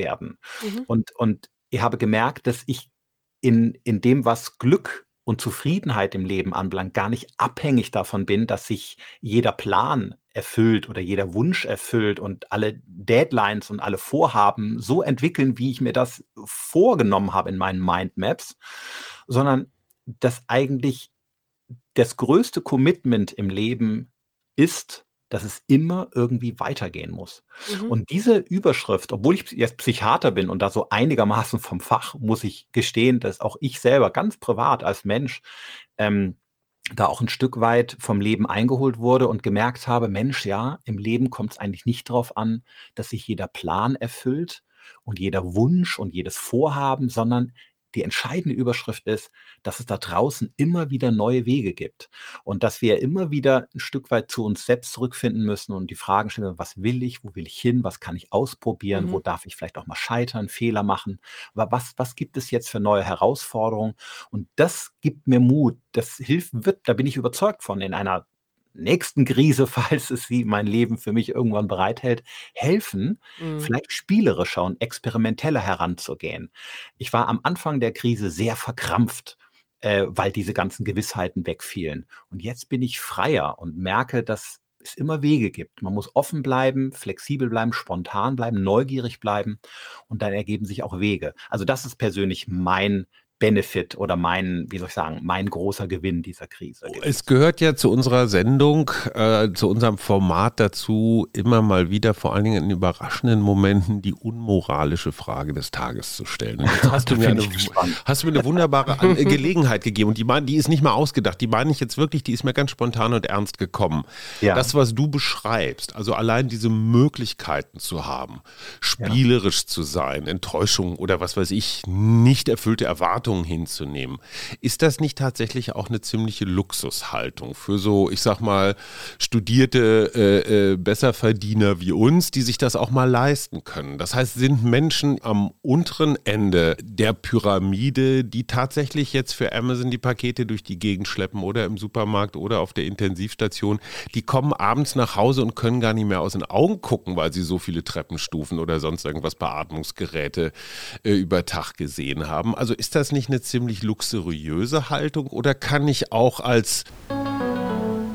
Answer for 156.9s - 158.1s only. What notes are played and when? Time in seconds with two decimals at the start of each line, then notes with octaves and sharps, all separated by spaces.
157.10 A2 C#4 C#5
157.25 C#4 C#5
157.40 F#3 B3 B4
157.55 B3 B4
157.70 A2 A3 A4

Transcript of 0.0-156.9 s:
werden. Mhm. Und, und ich habe gemerkt, dass ich in, in dem, was Glück und Zufriedenheit im Leben anbelangt, gar nicht abhängig davon bin, dass sich jeder Plan erfüllt oder jeder Wunsch erfüllt und alle Deadlines und alle Vorhaben so entwickeln, wie ich mir das vorgenommen habe in meinen Mindmaps, sondern dass eigentlich das größte Commitment im Leben ist, dass es immer irgendwie weitergehen muss. Mhm. Und diese Überschrift, obwohl ich jetzt Psychiater bin und da so einigermaßen vom Fach, muss ich gestehen, dass auch ich selber ganz privat als Mensch ähm, da auch ein Stück weit vom Leben eingeholt wurde und gemerkt habe, Mensch, ja, im Leben kommt es eigentlich nicht darauf an, dass sich jeder Plan erfüllt und jeder Wunsch und jedes Vorhaben, sondern die entscheidende Überschrift ist, dass es da draußen immer wieder neue Wege gibt. Und dass wir immer wieder ein Stück weit zu uns selbst zurückfinden müssen und die Fragen stellen, was will ich, wo will ich hin, was kann ich ausprobieren, mhm. wo darf ich vielleicht auch mal scheitern, Fehler machen, aber was, was gibt es jetzt für neue Herausforderungen? Und das gibt mir Mut, das hilft, wird, da bin ich überzeugt von, in einer nächsten Krise, falls es sie mein Leben für mich irgendwann bereithält, helfen, mhm. vielleicht spielerischer und experimenteller heranzugehen. Ich war am Anfang der Krise sehr verkrampft, äh, weil diese ganzen Gewissheiten wegfielen. Und jetzt bin ich freier und merke, dass es immer Wege gibt. Man muss offen bleiben, flexibel bleiben, spontan bleiben, neugierig bleiben und dann ergeben sich auch Wege. Also das ist persönlich mein Benefit oder mein, wie soll ich sagen, mein großer Gewinn dieser Krise. Gewesen. Es gehört ja zu unserer Sendung, äh, zu unserem Format dazu, immer mal wieder, vor allen Dingen in überraschenden Momenten, die unmoralische Frage des Tages zu stellen. Und jetzt hast, du mir eine, hast du mir eine wunderbare An Gelegenheit gegeben und die, mein, die ist nicht mal ausgedacht, die meine ich jetzt wirklich, die ist mir ganz spontan und ernst gekommen. Ja. Das, was du beschreibst, also allein diese Möglichkeiten zu haben, spielerisch ja. zu sein, Enttäuschung oder was weiß ich, nicht erfüllte Erwartungen, Haltung hinzunehmen. Ist das nicht tatsächlich auch eine ziemliche Luxushaltung für so, ich sag mal, studierte äh, äh, Besserverdiener wie uns, die sich das auch mal leisten können? Das heißt, sind Menschen am unteren Ende der Pyramide, die tatsächlich jetzt für Amazon die Pakete durch die Gegend schleppen oder im Supermarkt oder auf der Intensivstation, die kommen abends nach Hause und können gar nicht mehr aus den Augen gucken, weil sie so viele Treppenstufen oder sonst irgendwas Beatmungsgeräte äh, über Tag gesehen haben. Also ist das nicht eine ziemlich luxuriöse Haltung oder kann ich auch als